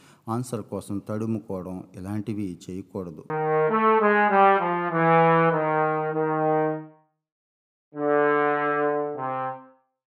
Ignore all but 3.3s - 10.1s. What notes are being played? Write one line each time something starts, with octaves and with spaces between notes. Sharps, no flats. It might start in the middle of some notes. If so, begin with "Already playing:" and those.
Already playing: D#3
A3
G#3
G3
F3
E3
D#3
D#3
D3
C3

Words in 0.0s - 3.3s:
ఆన్సర్ కోసం తడుముకోవడం ఇలాంటివి చేయకూడదు.